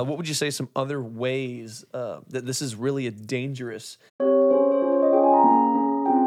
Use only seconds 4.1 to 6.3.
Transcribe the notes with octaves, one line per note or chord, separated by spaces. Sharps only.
C4 G4 C#5
C#5
C#4 G#4 C5
C5
C#4 F4 G#4 C#5
C#5
D#5
C#4 F4 G#4 G5
G#5
A#5
A#3 C#4 G#4
C#4 G#4
C4 F4 G#4 G5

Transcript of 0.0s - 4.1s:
Uh, what would you say some other ways uh, that this is really a dangerous